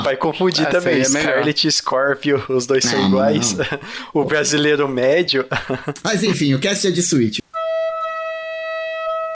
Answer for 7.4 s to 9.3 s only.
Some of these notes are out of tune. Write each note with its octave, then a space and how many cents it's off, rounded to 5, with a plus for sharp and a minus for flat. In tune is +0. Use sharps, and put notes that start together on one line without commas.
E5 -25
E5 -35